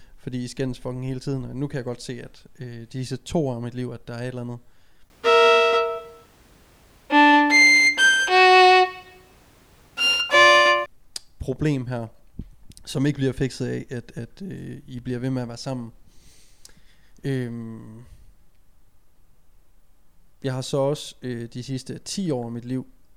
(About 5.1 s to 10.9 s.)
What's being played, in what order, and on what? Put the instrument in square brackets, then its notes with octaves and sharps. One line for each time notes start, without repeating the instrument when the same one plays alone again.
[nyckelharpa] A#4 E5
[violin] D4
C7
G6
F#4
[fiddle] F6
F4 D5